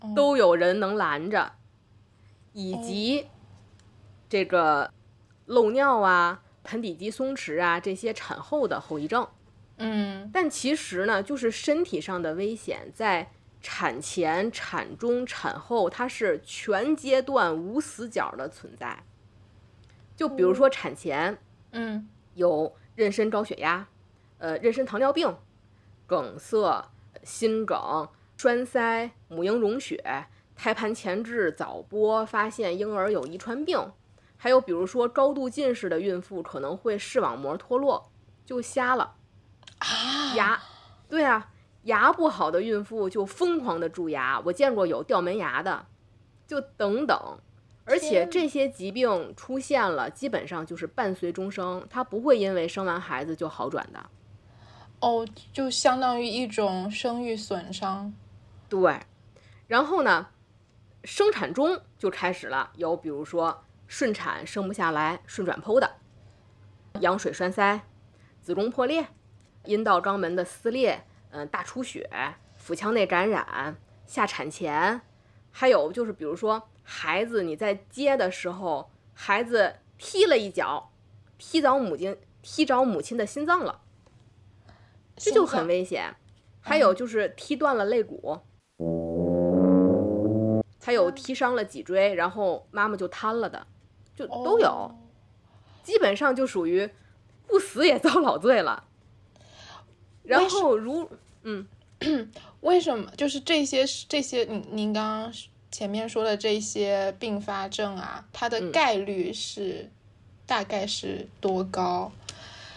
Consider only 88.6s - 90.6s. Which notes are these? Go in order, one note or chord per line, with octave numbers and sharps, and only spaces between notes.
E2
F2
F#2
G#2
A2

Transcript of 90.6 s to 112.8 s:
还有踢伤了脊椎，然后妈妈就瘫了的，就都有，哦基本上就属于不死也遭老罪了。然后如嗯为什么？就是这些这些，您您刚刚前面说的这些并发症啊，它的概率是、大概是多高？